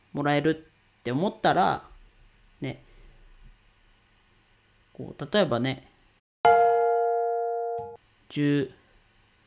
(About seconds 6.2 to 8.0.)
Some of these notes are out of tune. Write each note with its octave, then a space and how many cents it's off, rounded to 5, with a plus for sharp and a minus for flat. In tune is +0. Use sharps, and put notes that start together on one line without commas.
A#4 +0 F5 +0 G#5 +35